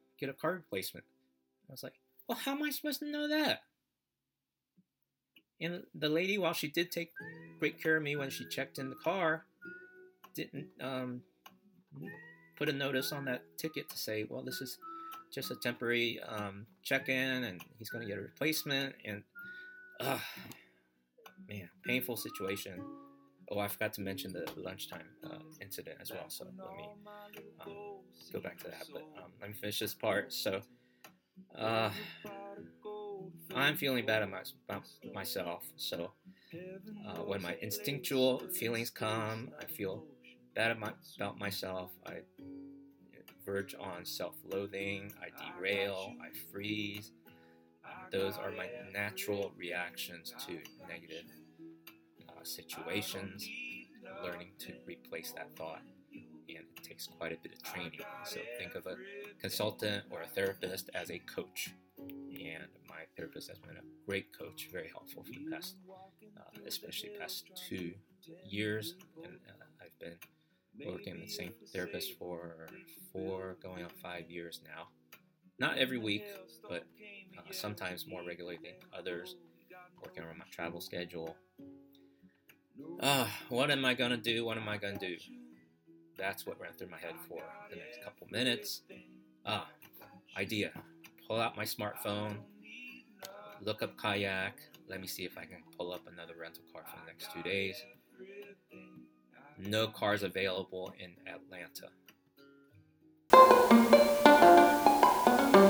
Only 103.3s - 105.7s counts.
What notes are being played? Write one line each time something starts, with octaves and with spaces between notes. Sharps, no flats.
C5
B4
A#3
D5
D4
F3
D4
G#5
B5
B3
C#4
G3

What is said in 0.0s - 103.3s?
get a car replacement. I was like, well, how am I supposed to know that? And the lady, while she did take great care of me when she checked in the car, didn't um, put a notice on that ticket to say, well, this is just a temporary um, check-in, and he's going to get a replacement. And, uh, man, painful situation. Oh, I forgot to mention the lunchtime uh, incident as well. So let me um, go back to that. But um, let me finish this part. So, uh, I'm feeling bad about myself. So uh, when my instinctual feelings come, I feel bad about myself. I verge on self loathing. I derail. I freeze. Those are my natural reactions to negative situations. Learning to replace that thought. And it takes quite a bit of training. So think of a consultant or a therapist as a coach and my therapist has been a great coach, very helpful for the past, uh, especially past two years. And uh, I've been working with the same therapist for four, going on five years now. Not every week, but uh, sometimes more regularly than others. Working around my travel schedule. Uh, what am I gonna do? What am I gonna do? That's what ran through my head for the next couple minutes. Ah, idea pull out my smartphone, look up kayak. Let me see if I can pull up another rental car for the next two days. No cars available in Atlanta.